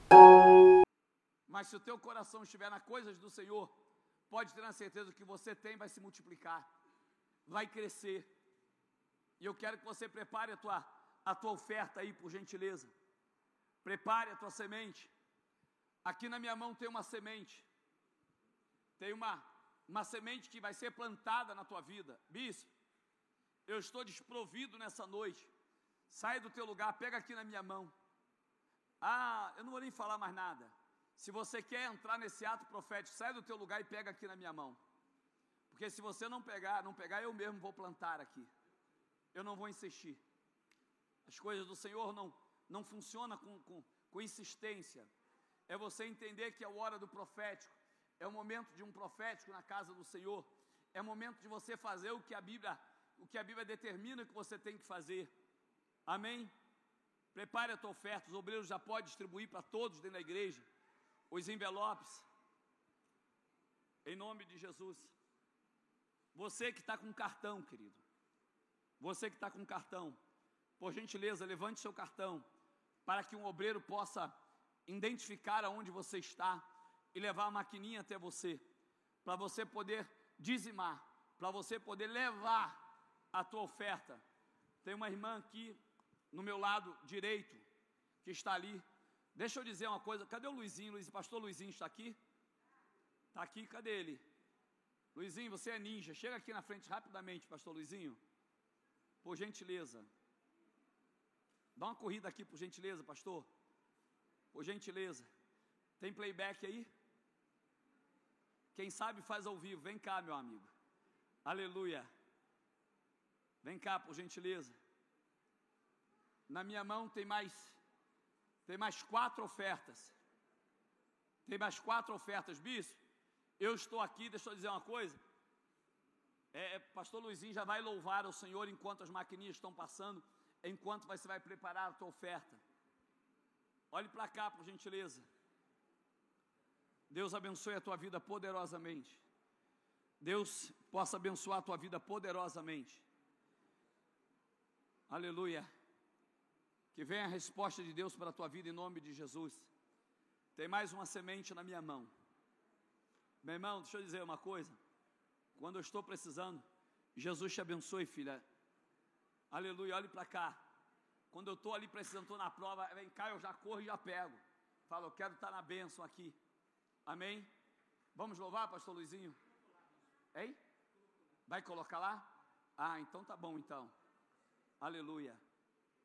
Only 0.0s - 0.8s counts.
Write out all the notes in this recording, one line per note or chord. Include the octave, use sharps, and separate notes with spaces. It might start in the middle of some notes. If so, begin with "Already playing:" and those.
F#3 G#5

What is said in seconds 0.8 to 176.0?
Mas se o teu coração estiver nas coisas do Senhor, pode ter a certeza que você tem vai se multiplicar, vai crescer. E eu quero que você prepare a tua, a tua oferta aí, por gentileza. Prepare a tua semente. Aqui na minha mão tem uma semente. Tem uma, uma semente que vai ser plantada na tua vida. Bispo, eu estou desprovido nessa noite. Sai do teu lugar, pega aqui na minha mão. Ah, eu não vou nem falar mais nada. Se você quer entrar nesse ato profético, sai do teu lugar e pega aqui na minha mão. Porque se você não pegar, não pegar, eu mesmo vou plantar aqui eu não vou insistir. As coisas do Senhor não, não funcionam com, com, com insistência. É você entender que é a hora do profético, é o momento de um profético na casa do Senhor, é o momento de você fazer o que a Bíblia, o que a Bíblia determina que você tem que fazer. Amém? Prepare a tua oferta, os obreiros já podem distribuir para todos dentro da igreja os envelopes. Em nome de Jesus. Você que está com cartão, querido. Você que está com cartão, por gentileza, levante seu cartão, para que um obreiro possa identificar aonde você está e levar a maquininha até você, para você poder dizimar, para você poder levar a tua oferta. Tem uma irmã aqui no meu lado direito que está ali. Deixa eu dizer uma coisa, cadê o Luizinho? Luiz, pastor Luizinho está aqui? Está aqui, cadê ele? Luizinho, você é ninja. Chega aqui na frente rapidamente, pastor Luizinho. Por gentileza. Dá uma corrida aqui, por gentileza, pastor. Por gentileza. Tem playback aí? Quem sabe faz ao vivo. Vem cá, meu amigo. Aleluia. Vem cá, por gentileza. Na minha mão tem mais tem mais quatro ofertas. Tem mais quatro ofertas, bispo. Eu estou aqui, deixa eu dizer uma coisa. É, é, pastor Luizinho já vai louvar o Senhor enquanto as maquininhas estão passando, enquanto você vai preparar a tua oferta. Olhe para cá, por gentileza. Deus abençoe a tua vida poderosamente. Deus possa abençoar a tua vida poderosamente. Aleluia. Que venha a resposta de Deus para a tua vida em nome de Jesus. Tem mais uma semente na minha mão. Meu irmão, deixa eu dizer uma coisa. Quando eu estou precisando, Jesus te abençoe, filha. Aleluia, olhe para cá. Quando eu estou ali precisando, estou na prova, vem cá, eu já corro e já pego. Falo, eu quero estar na bênção aqui. Amém? Vamos louvar, pastor Luizinho? Hein? Vai colocar lá? Ah, então tá bom então. Aleluia.